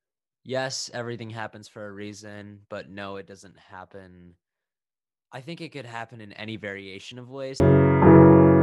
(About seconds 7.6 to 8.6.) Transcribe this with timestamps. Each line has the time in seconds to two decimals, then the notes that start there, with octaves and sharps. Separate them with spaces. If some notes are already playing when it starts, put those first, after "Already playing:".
Already playing: F#2 C#3 E3
8.02 F#2 C#3 E3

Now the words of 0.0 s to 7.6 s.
yes, everything happens for a reason, but no, it doesn't happen. I think it could happen in any variation of ways.